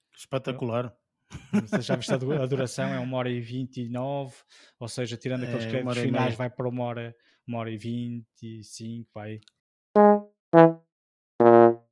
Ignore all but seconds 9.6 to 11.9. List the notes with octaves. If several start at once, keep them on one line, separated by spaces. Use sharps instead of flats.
G#3
E3
A#2